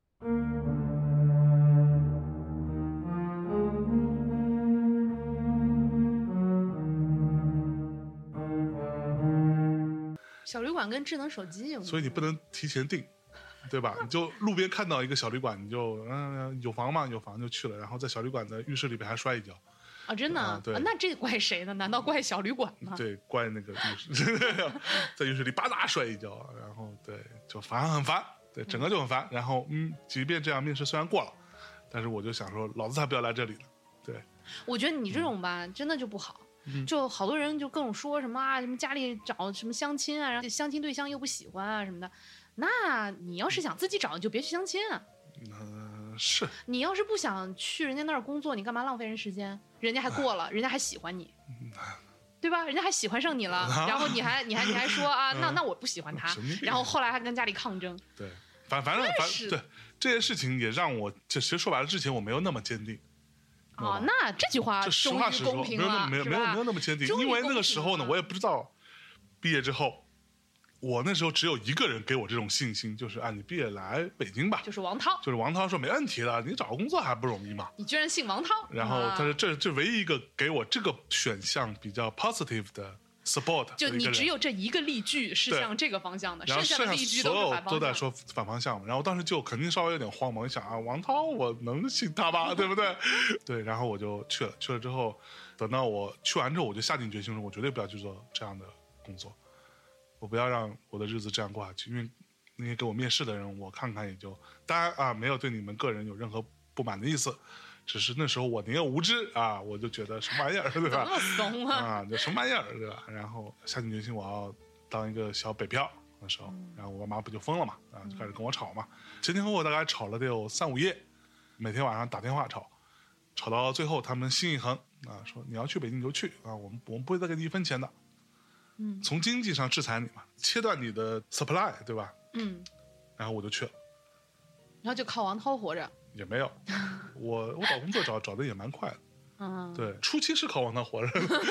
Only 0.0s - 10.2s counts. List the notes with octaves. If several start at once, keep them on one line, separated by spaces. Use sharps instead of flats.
D2 A#3
D3
D#2
D#3
F3
D2 G#3
A#3
A#3
D2 A#3
A#3
F#3
D2 D#3
D2 D#3
D3
D#3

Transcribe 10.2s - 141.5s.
小旅馆跟智能手机有关所以你不能提前订。对吧？你就路边看到一个小旅馆，你就嗯、有房嘛？有房就去了，然后在小旅馆的浴室里边还摔一跤，啊，真的啊对那这怪谁呢？难道怪小旅馆吗？对，怪那个浴室，在浴室里吧嗒摔一跤，然后对，就烦很烦，对，整个就很烦。然后嗯，即便这样，面试虽然过了，但是我就想说，老子才不要来这里呢。对，我觉得你这种吧，真的就不好。嗯就好多人就各种说什么啊，什么家里找什么相亲啊，然后相亲对象又不喜欢啊什么的。那你要是想自己找，你就别去相亲啊。嗯、是，你要是不想去人家那儿工作，你干嘛浪费人时间？人家还过了，人家还喜欢你，对吧？人家还喜欢上你了， 然后你还你还你还说啊，那那我不喜欢他然后后来还跟家里抗争。对，反反正反是对这些事情也让我，就其实说白了，之前我没有那么坚定。啊，那这句话说，公平了，没有那么没有没有没有那么坚定，因为那个时候呢，我也不知道毕业之后，我那时候只有一个人给我这种信心，就是啊，你毕业来北京吧，就是王涛，就是王涛说没问题的，你找个工作还不容易吗。你居然姓王涛，然后啊。他说这这唯一一个给我这个选项比较 positive 的 support，就你只有这一个例句是向这个方向的，剩下的例句所有是反方向。都在说反方向嘛，然后当时就肯定稍微有点慌忙，我想啊，王涛我能信他吧，对不对？对，然后我就去了，去了之后，等到我去完之后，我就下定决心说，我绝对不要去做这样的工作，我不要让我的日子这样过下去，因为那些给我面试的人，我看看也就，当然啊，没有对你们个人有任何不满的意思，只是那时候我年幼无知啊，我就觉得什么玩意儿，对吧？怂啊！啊，这什么玩意儿，对吧？然后下定决心我要当一个小北漂那时候，然后我妈不就疯了嘛，啊，就开始跟我吵嘛，前前后后大概吵了得有三五夜，每天晚上打电话吵，吵到最后他们心一横啊，说你要去北京你就去啊，我们我们不会再给你一分钱的，嗯从经济上制裁你嘛，切断你的 supply，对吧？嗯，然后我就去了，然后就靠王涛活着。也没有，我我找工作找找的也蛮快的，嗯，对，初期是靠王涛活着，